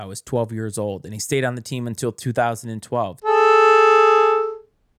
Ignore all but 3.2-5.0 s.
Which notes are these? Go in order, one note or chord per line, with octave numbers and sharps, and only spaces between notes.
G#4 A4